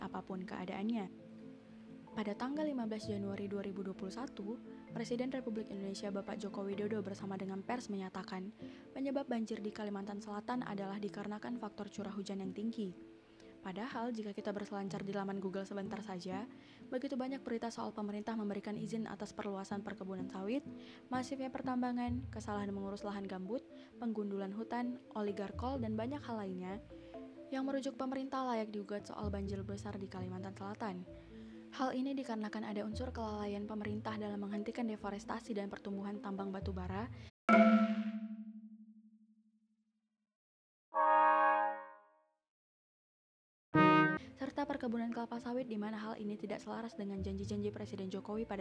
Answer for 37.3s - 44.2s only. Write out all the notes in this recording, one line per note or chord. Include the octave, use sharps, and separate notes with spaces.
G#3 A3
G#3 D#4 C#5 G#5 A#5 C#6
D#3 F#3 D#4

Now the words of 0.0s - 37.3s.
apa pun keadaannya. Pada tanggal 15 Januari 2021, Presiden Republik Indonesia Bapak Joko Widodo bersama dengan pers menyatakan penyebab banjir di Kalimantan Selatan adalah dikarenakan faktor curah hujan yang tinggi. Padahal jika kita berselancar di laman Google sebentar saja, begitu banyak berita soal pemerintah memberikan izin atas perluasan perkebunan sawit, masifnya pertambangan, kesalahan mengurus lahan gambut, penggundulan hutan, oligarkol, dan banyak hal lainnya yang merujuk pemerintah layak diugat soal banjir besar di Kalimantan Selatan. Hal ini dikarenakan ada unsur kelalaian pemerintah dalam menghentikan deforestasi dan pertumbuhan tambang batu bara,